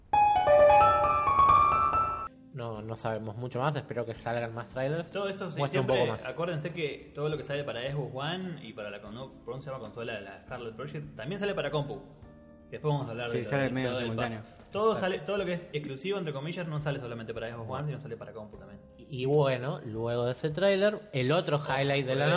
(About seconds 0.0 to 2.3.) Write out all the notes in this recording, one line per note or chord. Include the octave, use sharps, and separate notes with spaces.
G#5
F#5
D5
D5
G#5
E6
D6
C#6
C#6
D6
E6
E6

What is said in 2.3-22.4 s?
No, no sabemos mucho más, espero que salgan más trailers. Todo esto sí, Muestra un siempre, poco más. acuérdense que todo lo que sale para Xbox One y para la no, ¿por dónde se llama consola, la Scarlet Project, también sale para compu. Después vamos a hablar Sí, de sale todo- medio simultáneo. Todo sale, todo lo que es exclusivo entre comillas no sale solamente para Xbox One, sino sale para compu también. Y bueno, luego de ese trailer, el otro highlight de la bebé.